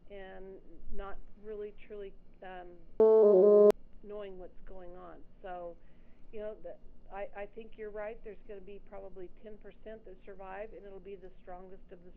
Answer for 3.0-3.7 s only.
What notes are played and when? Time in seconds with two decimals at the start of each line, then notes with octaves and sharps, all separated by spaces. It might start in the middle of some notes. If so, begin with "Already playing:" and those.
Already playing: A3
3.23 G#3
3.33 F#3
3.42 G#3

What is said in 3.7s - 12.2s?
knowing what's going on. So, you know, the, I, think you're right. There's going to be probably 10% that survive, and it'll be the strongest of the